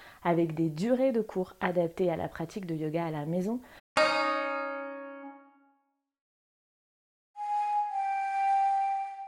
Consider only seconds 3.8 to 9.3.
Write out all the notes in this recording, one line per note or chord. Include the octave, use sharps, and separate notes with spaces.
C#4 D#4
G#5
G5